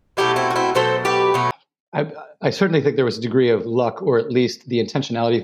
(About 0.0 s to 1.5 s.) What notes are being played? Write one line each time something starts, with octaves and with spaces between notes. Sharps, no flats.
B2 F#3 A3 E4 G4
C4 E4
F#4
C4 E4
B2 F#3 A3 A4 C5
G4 B4
B2 F#3 A3